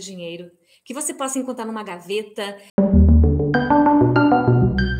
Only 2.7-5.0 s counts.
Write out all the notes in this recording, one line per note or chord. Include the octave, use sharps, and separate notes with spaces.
G3
D#2
D#2
D3
D3
B3 G6
D4
D4
B2
D4 F6
B3
B2
C2
G6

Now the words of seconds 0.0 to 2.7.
dinheiro que você possa encontrar numa gaveta,